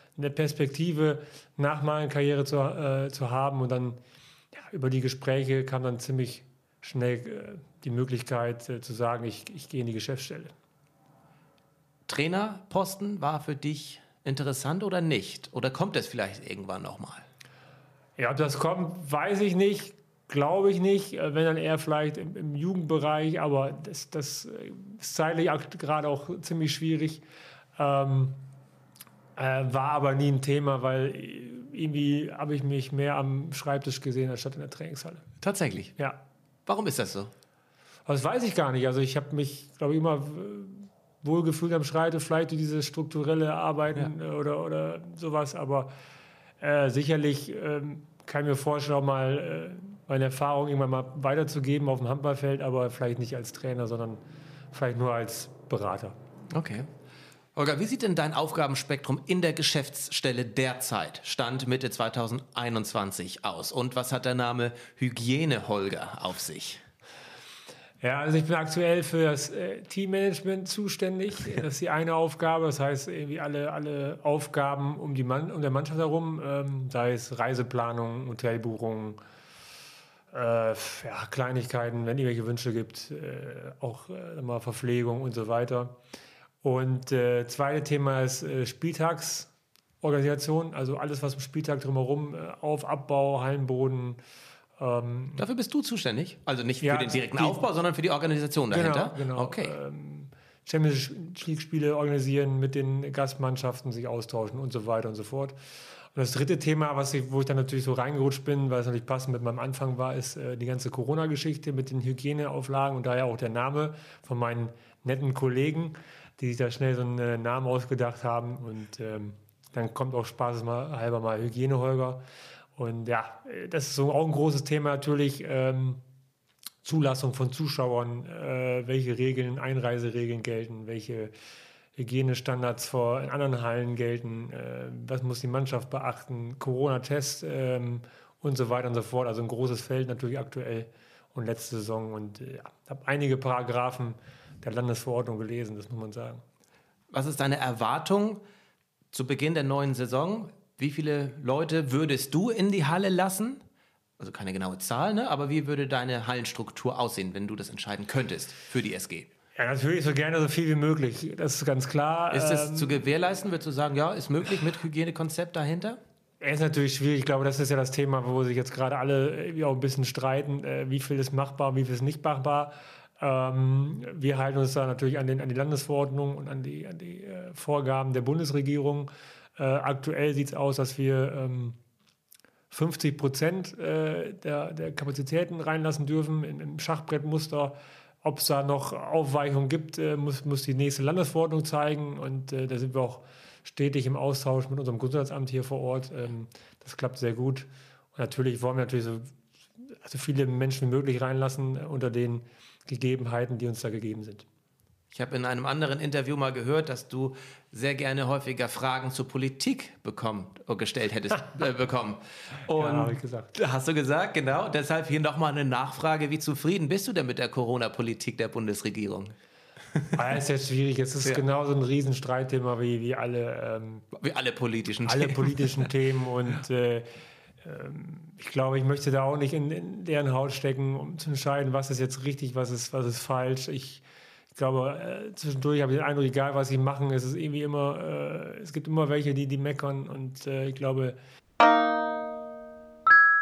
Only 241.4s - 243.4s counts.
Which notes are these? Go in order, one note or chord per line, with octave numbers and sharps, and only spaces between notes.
A#3 D#4
E6 G#6